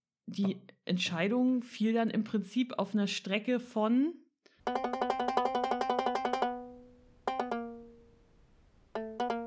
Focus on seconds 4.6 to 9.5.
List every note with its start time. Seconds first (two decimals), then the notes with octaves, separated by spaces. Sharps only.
4.67 B3
4.75 C4
4.84 B3
4.93 C4
5.01 B3
5.10 C4
5.19 B3
5.28 C4
5.37 B3
5.45 C4
5.55 B3
5.64 C4
5.71 B3
5.81 C4
5.90 B3
5.99 C4
6.06 B3
6.15 C4
6.25 B3
6.33 C4
6.42 B3
7.27 C4
7.40 B3
7.51 A#3
8.95 A3
9.20 B3
9.30 A#3